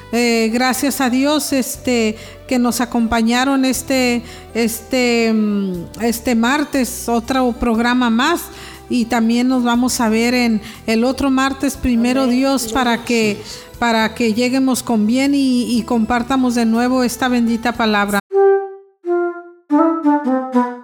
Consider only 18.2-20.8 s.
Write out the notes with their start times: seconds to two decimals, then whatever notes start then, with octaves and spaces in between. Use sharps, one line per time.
18.32 G4
19.05 F4
19.70 D4
19.79 E4
20.03 D4
20.24 B3
20.28 C4
20.53 B3